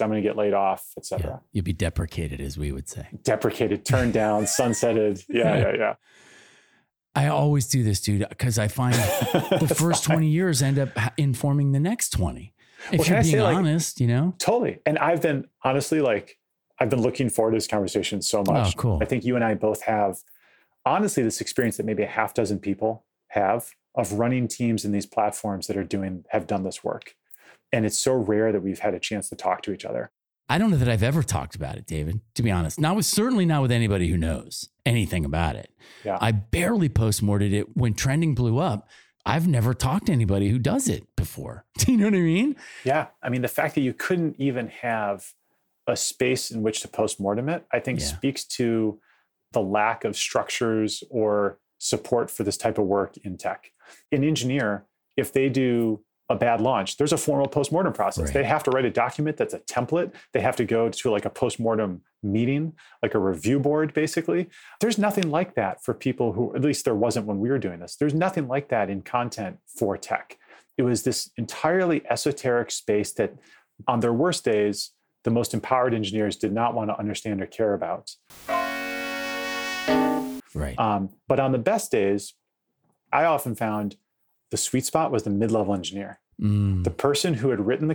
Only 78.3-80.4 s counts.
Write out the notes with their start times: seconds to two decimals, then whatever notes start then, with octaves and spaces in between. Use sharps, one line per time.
78.49 A#3 C#4 F#4 E5 F5 C6
79.88 D#3 C4 D4 G#4 D#5